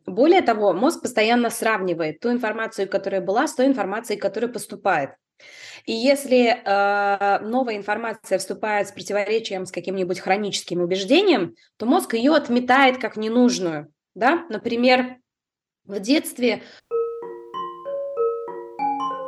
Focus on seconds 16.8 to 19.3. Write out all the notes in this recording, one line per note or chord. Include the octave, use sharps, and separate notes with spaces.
A#4
F4
F4 C6
C#5
A#4
F4
C#4 G#5
C6
C5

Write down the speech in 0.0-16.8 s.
Более того, мозг постоянно сравнивает ту информацию, которая была, с той информацией, которая поступает. И если э, новая информация вступает с противоречием с каким-нибудь хроническим убеждением, то мозг ее отметает как ненужную. Да? Например, в детстве